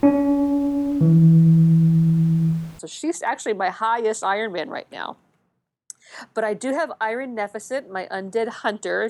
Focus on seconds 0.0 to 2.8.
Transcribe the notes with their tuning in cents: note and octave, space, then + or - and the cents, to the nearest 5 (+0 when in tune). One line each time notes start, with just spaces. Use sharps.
C#4 +35
E3 -15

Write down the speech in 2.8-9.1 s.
So she's actually my highest Iron Man right now. But I do have Iron Neficent, my undead hunter.